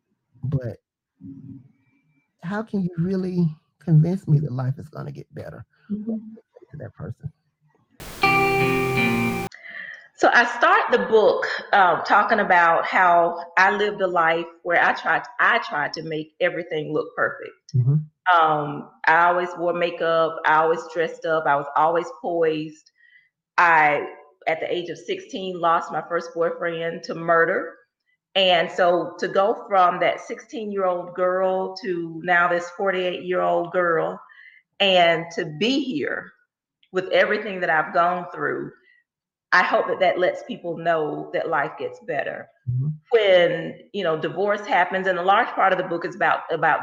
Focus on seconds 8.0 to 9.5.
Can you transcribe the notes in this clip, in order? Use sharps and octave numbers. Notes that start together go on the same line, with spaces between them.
C3 E3 G4
C3 F3
A#2 F3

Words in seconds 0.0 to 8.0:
But how can you really convince me that life is going to get better mm-hmm. to that person?